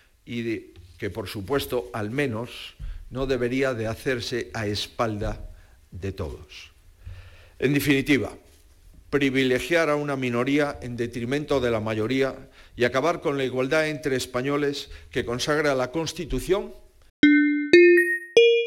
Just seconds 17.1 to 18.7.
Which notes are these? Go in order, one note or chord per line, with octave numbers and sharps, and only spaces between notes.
D4
F4
A#6
A#4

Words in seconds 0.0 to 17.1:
y que por supuesto al menos no debería de hacerse a espalda de todos. En definitiva, privilegiar a una minoría en detrimento de la mayoría y acabar con la igualdad entre españoles que consagra la Constitución